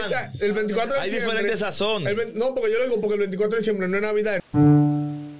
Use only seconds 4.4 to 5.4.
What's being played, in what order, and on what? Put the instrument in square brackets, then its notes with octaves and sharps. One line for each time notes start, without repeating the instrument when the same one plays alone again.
[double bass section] D3